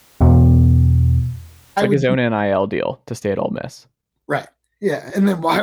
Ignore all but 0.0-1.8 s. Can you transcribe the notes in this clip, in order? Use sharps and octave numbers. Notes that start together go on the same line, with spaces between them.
E2 B2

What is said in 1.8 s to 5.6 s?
It's like his you- own NIL deal to stay at Ole Miss. right? Yeah, and then why